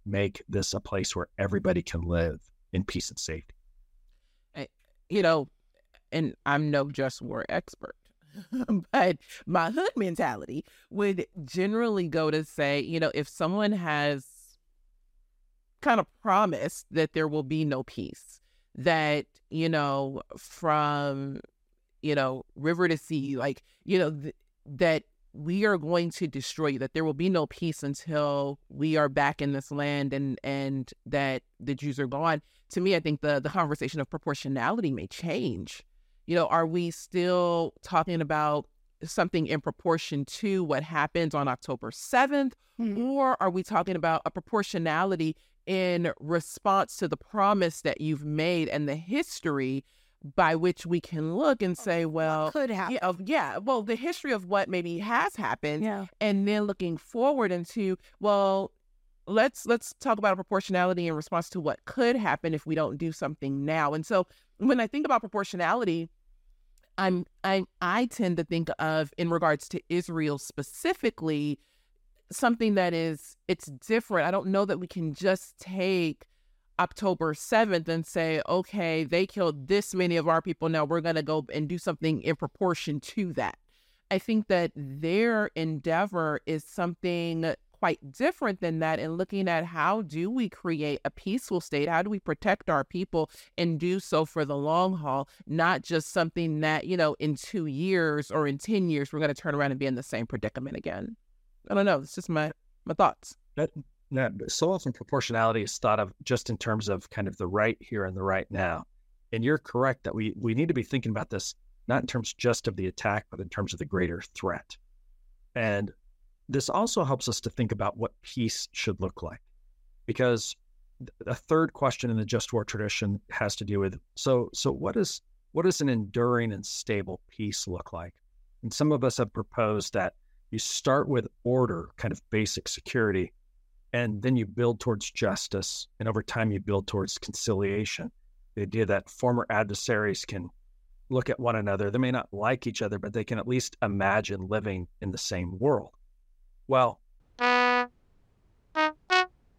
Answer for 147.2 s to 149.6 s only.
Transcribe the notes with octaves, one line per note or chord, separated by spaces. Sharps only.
B3
D#4
F#4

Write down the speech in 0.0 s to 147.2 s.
make this a place where everybody can live in peace and safety? Eh, you know, and I'm no just war expert, but my hood mentality would generally go to say, you know, if someone has kind of promised that there will be no peace, that, you know, from, you know, river to sea, like, you know, th- that we are going to destroy you that there will be no peace until we are back in this land and and that the jews are gone to me i think the the conversation of proportionality may change you know are we still talking about something in proportion to what happened on october 7th mm-hmm. or are we talking about a proportionality in response to the promise that you've made and the history by which we can look and say, well, what could happen. Yeah, yeah, well, the history of what maybe has happened, yeah. and then looking forward into, well, let's let's talk about proportionality in response to what could happen if we don't do something now. And so, when I think about proportionality, I'm I I tend to think of in regards to Israel specifically something that is it's different. I don't know that we can just take October 7th and say, okay, they killed this many of our people. Now we're going to go and do something in proportion to that. I think that their endeavor is something quite different than that and looking at how do we create a peaceful state how do we protect our people and do so for the long haul not just something that you know in two years or in 10 years we're going to turn around and be in the same predicament again i don't know it's just my my thoughts that yeah, so often proportionality is thought of just in terms of kind of the right here and the right now. And you're correct that we we need to be thinking about this not in terms just of the attack, but in terms of the greater threat. And this also helps us to think about what peace should look like. Because a third question in the just war tradition has to do with so so what is what does an enduring and stable peace look like? And some of us have proposed that you start with order, kind of basic security, and then you build towards justice and over time you build towards conciliation. The idea that former adversaries can look at one another they may not like each other but they can at least imagine living in the same world. Well